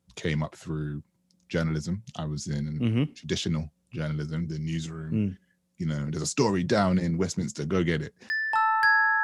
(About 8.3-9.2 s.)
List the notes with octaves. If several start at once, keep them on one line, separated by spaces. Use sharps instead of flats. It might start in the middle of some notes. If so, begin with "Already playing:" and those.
Already playing: A6
A5 E6
G#6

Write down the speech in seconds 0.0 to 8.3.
came up through journalism i was in mm-hmm. traditional journalism the newsroom mm you know, there's a story down in Westminster, go get it.